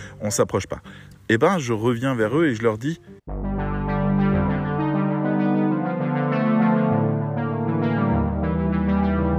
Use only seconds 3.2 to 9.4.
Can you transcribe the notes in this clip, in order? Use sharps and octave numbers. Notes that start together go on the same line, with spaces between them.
G1
G3
D3
D3
G3
G1
G3
F2
D3
D3
D#4
G3
D3
B3
B3
B3
F3
F3
D3
D3
A3
D3
F3
D3
A2
A2
A2
A#3
A2
E3
A#3
G3
D#2
D#2
E3
E3
E3
G3
G3
C#3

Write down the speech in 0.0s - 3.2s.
on s'approche pas. Eh ben je reviens vers eux et je leur dis